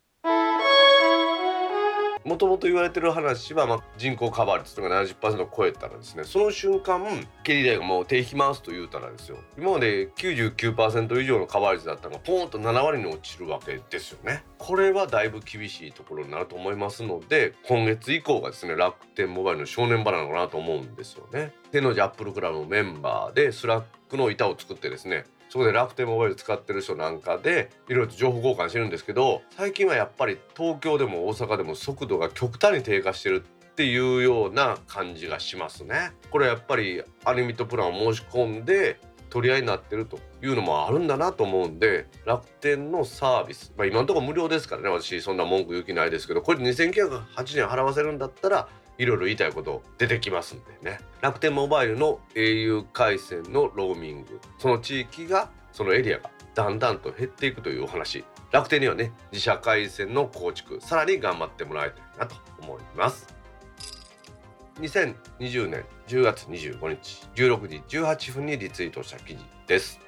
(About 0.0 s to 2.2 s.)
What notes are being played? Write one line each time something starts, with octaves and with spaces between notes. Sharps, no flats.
E4 A4
C#5 C#6
E4
F#4
G#4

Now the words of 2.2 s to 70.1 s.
もともと言われてる話は、まあ、人口カバー率が70%を超えたらですねその瞬間 ケリー大がもう手引きますと言うたらですよ今まで99%以上のカバー率だったのがポーンと7割に落ちるわけですよね。これはだいぶ厳しいところになると思いますので今月以降がですね楽天モバイルの正念場なのかなと思うんですよね。天王寺アップルクラブのメンバーでスラックの板を作ってですねそこで楽天モバイル使ってる人なんかでいろいろと情報交換してるんですけど最近はやっぱり東京でも大阪でも速度が極端に低下してるっていうような感じがしますね。これやっぱりアニミットプランを申し込んで取り合いになってるというのもあるんだなと思うんで楽天のサービス、まあ、今のところ無料ですからね私そんな文句言う気ないですけどこれ2980円払わせるんだったらいろいろ言いたいこと出てきますんでね。楽天モバイルの au 回線のローミング。その地域がそのエリアがだんだんと減っていくというお話。楽天にはね自社回線の構築さらに頑張ってもらいたいなと思います。2020年10月25日16時18分にリツイートした記事です。